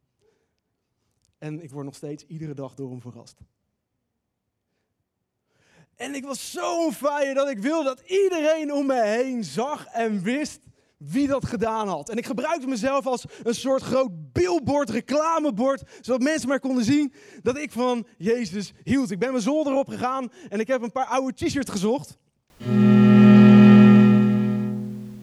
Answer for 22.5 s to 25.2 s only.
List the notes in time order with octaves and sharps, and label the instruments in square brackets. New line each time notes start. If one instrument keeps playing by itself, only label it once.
[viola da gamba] B2 G#3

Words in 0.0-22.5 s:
En ik word nog steeds iedere dag door hem verrast. En ik was zo fire dat ik wilde dat iedereen om me heen zag en wist wie dat gedaan had. En ik gebruikte mezelf als een soort groot billboard, reclamebord, zodat mensen maar konden zien dat ik van Jezus hield. Ik ben mijn zolder opgegaan en ik heb een paar oude t-shirts gezocht,